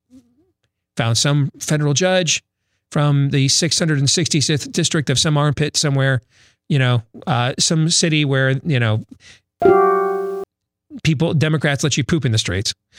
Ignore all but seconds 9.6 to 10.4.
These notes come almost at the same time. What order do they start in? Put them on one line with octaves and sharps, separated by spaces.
F5 G4 F#4